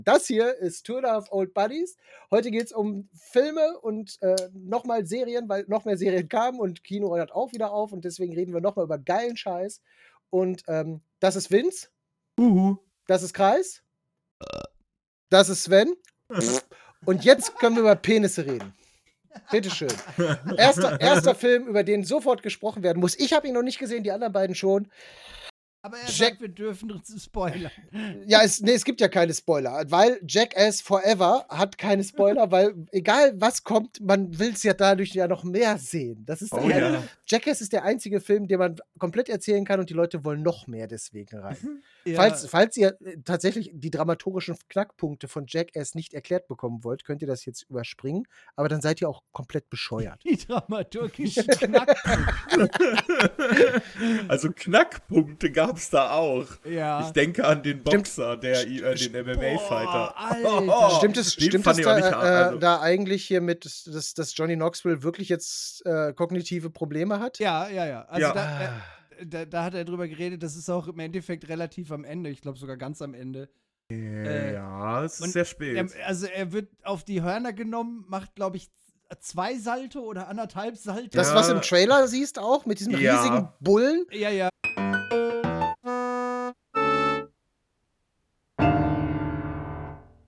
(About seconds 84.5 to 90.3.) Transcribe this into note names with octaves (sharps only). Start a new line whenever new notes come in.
D#7
G2
F#6
A#3
A#3
E2
A5
B3
D2 C#4 A4 E6
D#1 D2 G2 D#3 F5 E7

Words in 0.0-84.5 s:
Das hier ist Tour of Old Buddies. Heute geht es um Filme und äh, nochmal Serien, weil noch mehr Serien kamen und Kino hört auch wieder auf und deswegen reden wir nochmal über geilen Scheiß. Und ähm, das ist Vince. Uhu. Das ist Kreis. Das ist Sven. Und jetzt können wir über Penisse reden. Bitteschön. Erster, erster Film, über den sofort gesprochen werden muss. Ich habe ihn noch nicht gesehen, die anderen beiden schon. Aber er Jack- sagt, wir dürfen uns spoilern. Ja, es, nee, es gibt ja keine Spoiler, weil Jackass Forever hat keine Spoiler, weil egal was kommt, man will es ja dadurch ja noch mehr sehen. Das ist Oh der- ja. Jackass ist der einzige Film, den man komplett erzählen kann und die Leute wollen noch mehr deswegen rein. Ja. Falls, falls ihr äh, tatsächlich die dramaturgischen Knackpunkte von Jackass nicht erklärt bekommen wollt, könnt ihr das jetzt überspringen, aber dann seid ihr auch komplett bescheuert. die dramaturgischen Knackpunkte. Also Knackpunkte gab es da auch. ja. Ich denke an den Stimmt. Boxer, der, i- äh, den MMA-Fighter. Alter. stimmt es, den stimmt es da, nicht äh, also- da eigentlich hier mit, dass, dass Johnny Knoxville wirklich jetzt äh, kognitive Probleme hat? Ja, ja, ja. Also Ja. Da, äh, da, da hat er drüber geredet, das ist auch im Endeffekt relativ am Ende. Ich glaube sogar ganz am Ende. Äh, ja, es und ist sehr spät. Er, also er wird auf die Hörner genommen, macht, glaube ich, zwei Salto oder anderthalb Salto. Das, was im Trailer siehst, auch mit diesem Ja. riesigen Bullen, ja, ja.